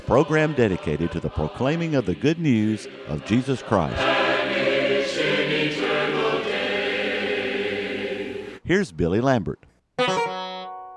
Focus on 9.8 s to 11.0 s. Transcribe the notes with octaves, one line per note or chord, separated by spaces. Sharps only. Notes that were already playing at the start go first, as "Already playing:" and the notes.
B3
F#3
A#4
F#3